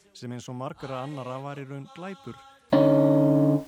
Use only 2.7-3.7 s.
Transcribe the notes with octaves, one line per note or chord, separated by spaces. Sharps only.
D3 C#4 D#4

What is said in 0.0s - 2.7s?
sem eins og margara annara var í raun glæpur